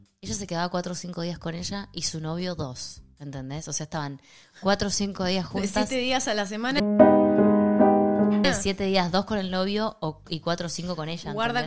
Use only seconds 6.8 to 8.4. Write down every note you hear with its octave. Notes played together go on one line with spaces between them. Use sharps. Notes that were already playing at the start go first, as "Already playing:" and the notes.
Already playing: G#3
B3 D#4 G4
G#3
B3 D#4 G4
G#3